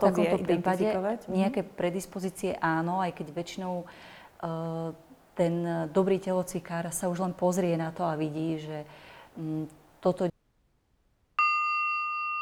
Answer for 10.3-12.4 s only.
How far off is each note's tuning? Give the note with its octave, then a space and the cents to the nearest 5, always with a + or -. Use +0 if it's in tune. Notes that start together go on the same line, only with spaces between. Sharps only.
D#6 -40